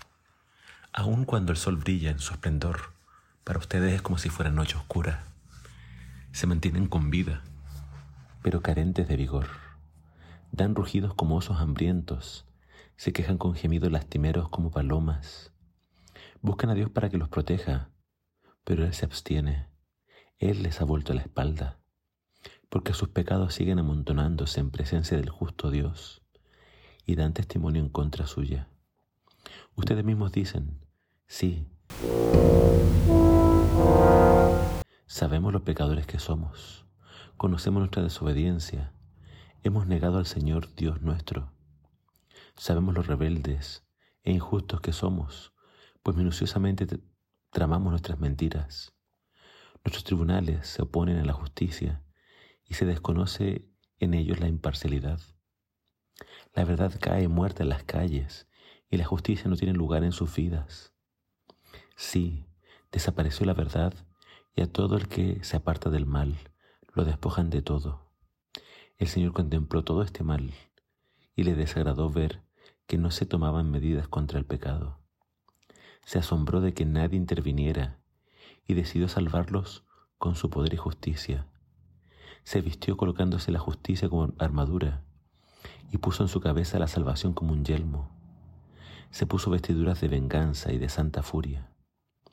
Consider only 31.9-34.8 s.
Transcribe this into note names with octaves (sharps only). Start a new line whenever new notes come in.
A#1
F#1 E2
A1 E4
D#3 F3 B3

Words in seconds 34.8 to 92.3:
sabemos los pecadores que somos, conocemos nuestra desobediencia, Hemos negado al Señor Dios nuestro. Sabemos los rebeldes e injustos que somos, pues minuciosamente tramamos nuestras mentiras. Nuestros tribunales se oponen a la justicia y se desconoce en ellos la imparcialidad. La verdad cae muerta en las calles y la justicia no tiene lugar en sus vidas. Sí, desapareció la verdad y a todo el que se aparta del mal lo despojan de todo. El Señor contempló todo este mal y le desagradó ver que no se tomaban medidas contra el pecado. Se asombró de que nadie interviniera y decidió salvarlos con su poder y justicia. Se vistió colocándose la justicia como armadura y puso en su cabeza la salvación como un yelmo. Se puso vestiduras de venganza y de santa furia.